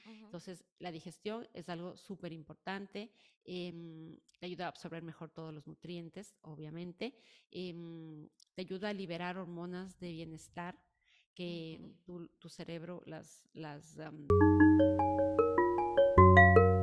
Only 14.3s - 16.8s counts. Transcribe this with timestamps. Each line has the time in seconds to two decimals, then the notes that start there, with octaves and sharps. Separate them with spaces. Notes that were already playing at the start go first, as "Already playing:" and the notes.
Already playing: F#2 G#4
14.41 D#4
14.60 D#4
14.79 C#5
14.99 G#5
15.19 C#5
15.39 A#4
15.58 F4
15.78 G#5
15.97 C#5
16.17 F#2 F#4
16.37 F5
16.56 A#4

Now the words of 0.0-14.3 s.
Entonces, la digestión es algo súper importante, em, te ayuda a absorber mejor todos los nutrientes, obviamente, em, te ayuda a liberar hormonas de bienestar que tu, cerebro las, las,